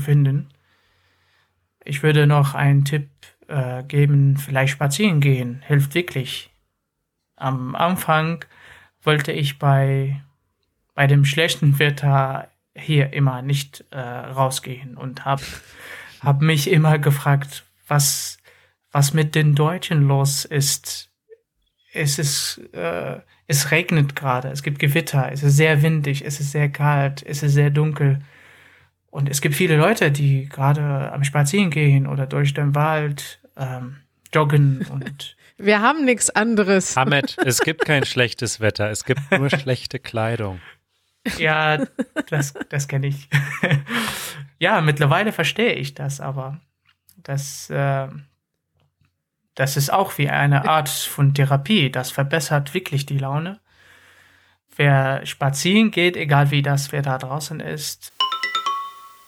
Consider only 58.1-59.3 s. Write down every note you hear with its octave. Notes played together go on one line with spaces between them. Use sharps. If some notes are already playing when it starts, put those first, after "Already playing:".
C6
E6
B6
E6
C#6